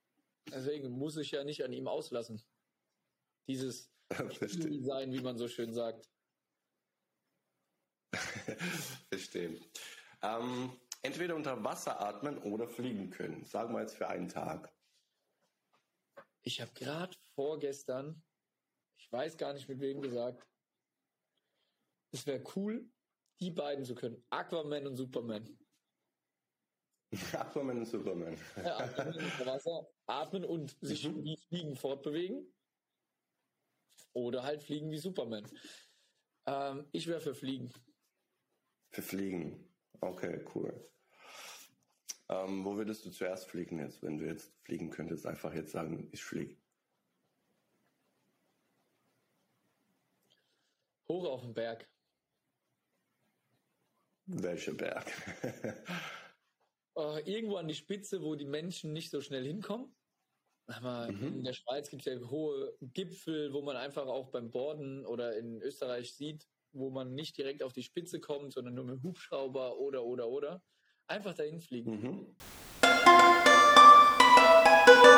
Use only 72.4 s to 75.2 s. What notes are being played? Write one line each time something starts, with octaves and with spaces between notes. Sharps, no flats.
F5
F4
F5
D5
D6
B5
E5
G#5
B4
D5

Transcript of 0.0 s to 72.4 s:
Deswegen muss ich ja nicht an ihm auslassen. Dieses sein, wie man so schön sagt. Verstehe. Ähm, entweder unter Wasser atmen oder fliegen können. Sagen wir jetzt für einen Tag. Ich habe gerade vorgestern, ich weiß gar nicht mit wem gesagt, es wäre cool, die beiden zu können. Aquaman und Superman. Aquaman und Superman. Ja, atmen Wasser, atmen und sich Mhm. wie Fliegen fortbewegen. Oder halt fliegen wie Superman. Ähm, ich wäre für Fliegen. Für Fliegen. Okay, cool. Ähm, wo würdest du zuerst fliegen jetzt, wenn du jetzt fliegen könntest? Einfach jetzt sagen, ich fliege. Hoch auf den Berg. Welcher Berg? Äh, irgendwo an die Spitze, wo die Menschen nicht so schnell hinkommen. Aber Mhm. in der Schweiz gibt es ja hohe Gipfel, wo man einfach auch beim Borden oder in Österreich sieht, wo man nicht direkt auf die Spitze kommt, sondern nur mit Hubschrauber oder oder oder. Einfach dahin fliegen, mhm.